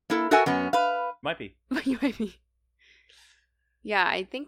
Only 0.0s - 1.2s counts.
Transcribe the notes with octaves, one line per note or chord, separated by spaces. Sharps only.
A#3 E4 A4
F#4 A4 A#4 E5 F#5 G#5
F#2 B3 C#4
B4 F5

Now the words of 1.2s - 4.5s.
might be. but you might be. Yeah, I think